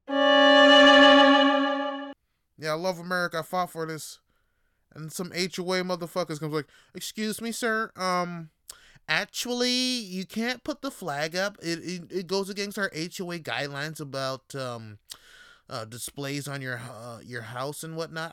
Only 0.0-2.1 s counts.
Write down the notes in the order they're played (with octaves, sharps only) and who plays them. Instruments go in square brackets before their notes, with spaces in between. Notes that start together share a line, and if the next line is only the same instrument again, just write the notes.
[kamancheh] C#4 D5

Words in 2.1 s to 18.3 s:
yeah, I love America. I fought for this." And some HOA motherfuckers comes like, "Excuse me, sir. Um, actually, you can't put the flag up. It it, it goes against our HOA guidelines about um." Uh, displays on your uh, your house and whatnot.